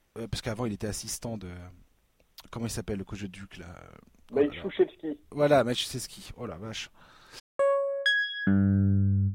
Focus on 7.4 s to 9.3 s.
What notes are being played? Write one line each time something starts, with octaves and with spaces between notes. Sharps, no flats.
C#5
G#6
G2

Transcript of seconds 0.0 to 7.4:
Euh, parce qu'avant, il était assistant de. Comment il s'appelle, le coach de Duke, là? Voilà, Maïchouchevski. Oh la vache.